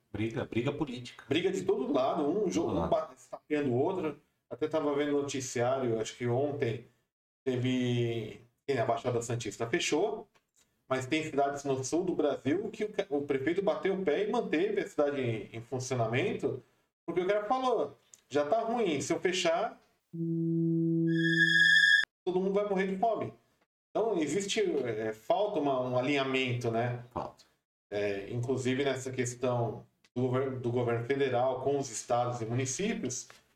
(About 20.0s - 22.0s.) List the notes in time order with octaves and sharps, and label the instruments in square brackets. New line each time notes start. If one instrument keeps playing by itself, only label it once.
[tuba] E3
[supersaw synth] G#6 A6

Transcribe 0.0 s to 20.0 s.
Briga, briga política. Briga de todo lado, um jogo um estapeando o outro. Até estava vendo noticiário, acho que ontem teve. A Baixada Santista fechou, mas tem cidades no sul do Brasil que o, o prefeito bateu o pé e manteve a cidade em, em, funcionamento, porque o cara falou: já tá ruim, se eu fechar,